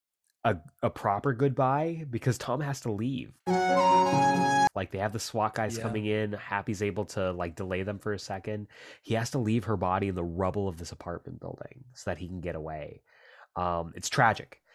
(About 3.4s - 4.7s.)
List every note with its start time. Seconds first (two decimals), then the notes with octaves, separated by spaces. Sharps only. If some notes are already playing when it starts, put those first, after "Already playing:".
3.47 F#3 G#5
3.50 F#5
3.69 C#4
3.76 C6
3.80 A#5
3.91 F#3
4.05 G#5
4.12 C#3
4.34 F#3 G#5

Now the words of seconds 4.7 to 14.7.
Like they have the SWAT guys Yeah. coming in. Happy's able to like delay them for a second. He has to leave her body in the rubble of this apartment building so that he can get away. Um, it's tragic.